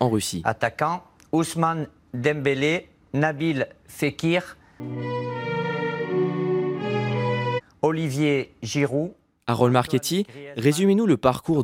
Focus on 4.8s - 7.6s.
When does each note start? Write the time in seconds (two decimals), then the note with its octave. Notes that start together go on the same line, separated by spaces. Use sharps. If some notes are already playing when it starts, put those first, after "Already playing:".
Already playing: B2 A#3 D4
4.97 B4
5.33 D3 F3 B3 D4 A#4
6.06 D3 F3 B3 D4 F#4
6.78 B2 G#3 D4 G#4
7.15 B4